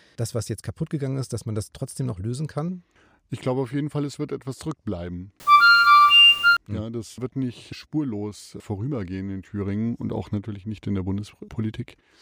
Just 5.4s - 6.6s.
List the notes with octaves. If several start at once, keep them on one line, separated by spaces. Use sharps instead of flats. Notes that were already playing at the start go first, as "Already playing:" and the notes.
D6
F6
D6
F7
F6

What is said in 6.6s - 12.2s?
Mhm. Ja, das wird nicht spurlos vorübergehen in Thüringen und auch natürlich nicht in der Bundespolitik.